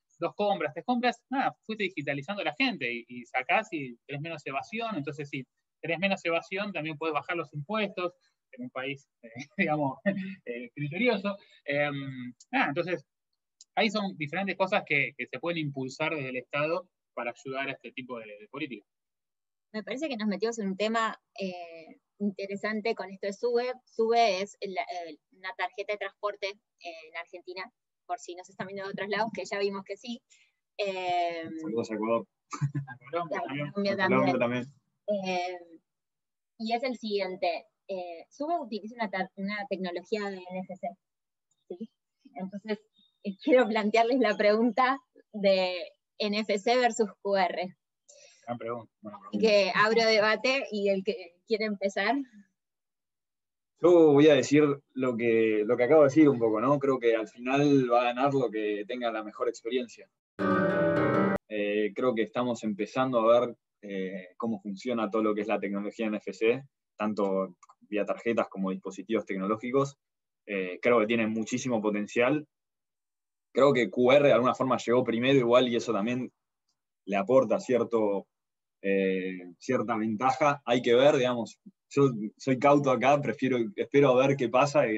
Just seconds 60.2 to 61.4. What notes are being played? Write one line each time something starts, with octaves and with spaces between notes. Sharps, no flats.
G2 F#3 D#4 D5
E3 D4
E3 G#3
C3 D#3 A3 C#5
C3 G3